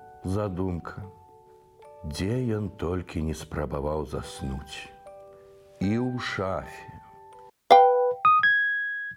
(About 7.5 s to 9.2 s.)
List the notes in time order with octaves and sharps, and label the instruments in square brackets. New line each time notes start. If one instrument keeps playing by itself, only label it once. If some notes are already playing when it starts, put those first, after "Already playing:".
[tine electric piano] B4 [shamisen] F5 G5
[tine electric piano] D#6
G#6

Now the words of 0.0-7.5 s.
задумка, дзе ён толькі не спрабаваў заснуць. І ў шафе,